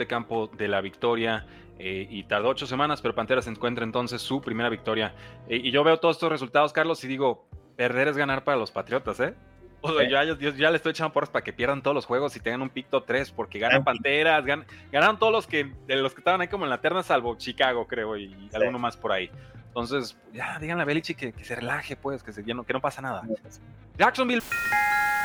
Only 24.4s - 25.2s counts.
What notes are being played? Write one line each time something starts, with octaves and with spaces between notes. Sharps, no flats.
F6 A#6 D#7
A#6
G#5 G#6 C7
F6 G#6